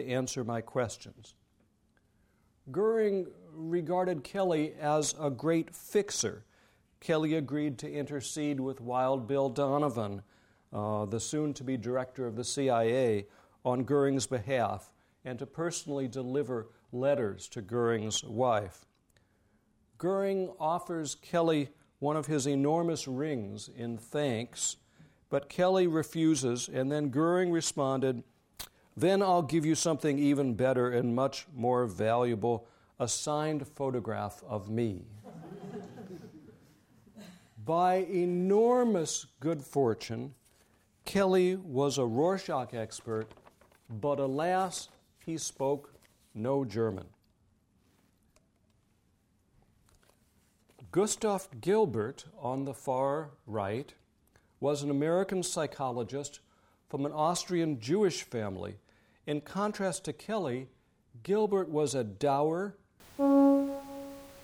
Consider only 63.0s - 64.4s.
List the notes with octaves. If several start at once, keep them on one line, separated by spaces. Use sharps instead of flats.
C#4